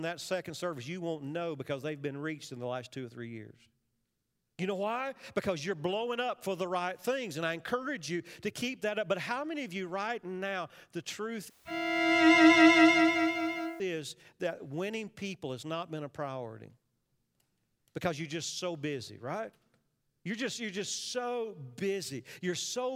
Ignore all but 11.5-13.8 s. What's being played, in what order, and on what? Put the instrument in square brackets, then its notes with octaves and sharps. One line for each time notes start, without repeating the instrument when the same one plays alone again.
[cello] E4 F5